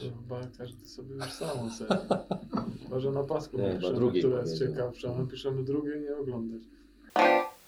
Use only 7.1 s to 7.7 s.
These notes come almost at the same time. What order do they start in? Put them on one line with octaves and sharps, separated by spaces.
B3 F3 D4 G4